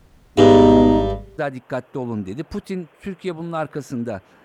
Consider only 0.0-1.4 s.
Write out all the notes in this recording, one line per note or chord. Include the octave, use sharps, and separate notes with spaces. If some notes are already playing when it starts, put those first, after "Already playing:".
G#1 G2 B2 G3 G#3 D#4